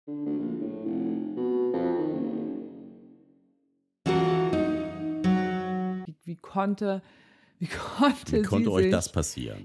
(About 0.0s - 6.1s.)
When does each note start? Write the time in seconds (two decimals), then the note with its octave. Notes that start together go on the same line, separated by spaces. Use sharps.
0.07 D3
0.26 D2
0.39 A#1
0.61 A2
0.85 F1
1.37 B2
1.73 F2
1.99 D#3
2.13 F#1
4.06 E3 F4 F#4 A4 A#4
4.53 D#4
5.24 F#3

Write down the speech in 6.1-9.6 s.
Wie, wie konnte, wie konnte, wie konnte sie euch sich, das passieren?